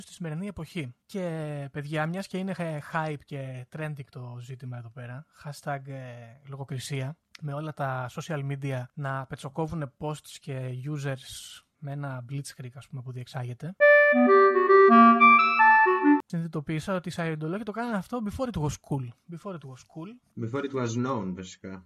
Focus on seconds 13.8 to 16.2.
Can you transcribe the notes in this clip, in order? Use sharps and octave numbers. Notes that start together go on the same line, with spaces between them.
D5
B3
G4
F#4
G4
A#3
D6
E6
A5
F#4
D4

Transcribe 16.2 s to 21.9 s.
Συνειδητοποίησα ότι οι Scientology το κάνανε αυτό before it was cool. Before it was cool. Before it was known βασικά.